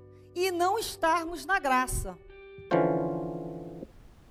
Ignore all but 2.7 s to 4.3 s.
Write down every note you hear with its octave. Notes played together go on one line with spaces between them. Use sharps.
D3 E3 F3 C#4 F4 C5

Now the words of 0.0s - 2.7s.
e não estarmos na graça.